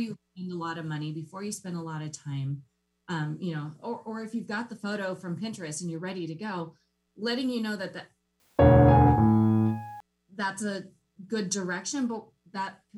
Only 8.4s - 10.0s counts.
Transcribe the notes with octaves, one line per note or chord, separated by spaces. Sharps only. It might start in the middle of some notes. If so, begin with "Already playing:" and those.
E1 D2 D3 C#5
G#5
A2